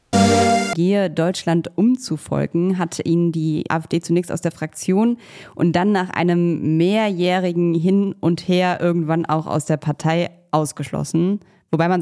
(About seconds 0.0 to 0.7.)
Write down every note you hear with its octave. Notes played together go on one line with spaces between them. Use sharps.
G2 G3 A#3 F5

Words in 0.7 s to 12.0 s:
gehe, Deutschland umzufolgen, hat ihn die AfD zunächst aus der Fraktion und dann nach einem mehrjährigen Hin und Her irgendwann auch aus der Partei ausgeschlossen. Wobei man